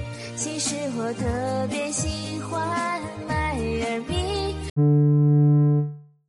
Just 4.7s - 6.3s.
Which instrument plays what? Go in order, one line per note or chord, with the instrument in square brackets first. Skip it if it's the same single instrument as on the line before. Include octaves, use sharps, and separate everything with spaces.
[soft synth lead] D3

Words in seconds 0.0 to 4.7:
其实我特别喜欢迈阿密